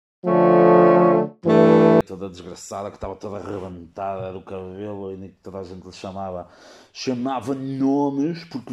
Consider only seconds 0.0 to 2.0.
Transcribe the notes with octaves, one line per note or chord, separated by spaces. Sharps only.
D3 F3 A3 C#4
G2 E3 A3